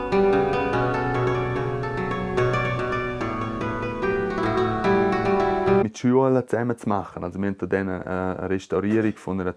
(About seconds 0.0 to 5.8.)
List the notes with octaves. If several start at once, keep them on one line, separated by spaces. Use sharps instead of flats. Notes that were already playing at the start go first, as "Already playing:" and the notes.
Already playing: F#3 B3 C#4
G3
C#3
B3
B2 C#4
A4
B2 C#5
C#5
D5
C#3 C#5
A4
F#3
C#5
B2 C#5
D5
C#5
B2
D5
A2 C#5
C#5
A2 B4
B4
F#3 G4
F#4
E4
A2 F#4
F#4
G3 E4
F#4
G3
E4
B2 G3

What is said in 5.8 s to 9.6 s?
mit Schulen zusammen zu machen. Also wir haben hier eine Restaurierung von einer